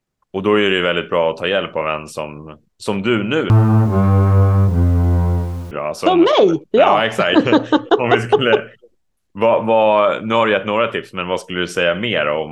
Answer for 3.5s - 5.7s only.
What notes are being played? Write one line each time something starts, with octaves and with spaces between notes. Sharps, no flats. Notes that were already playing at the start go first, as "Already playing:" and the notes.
Already playing: A2
G2
F2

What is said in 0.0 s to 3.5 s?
Och då är det väldigt bra att ta hjälp av en som, som du nu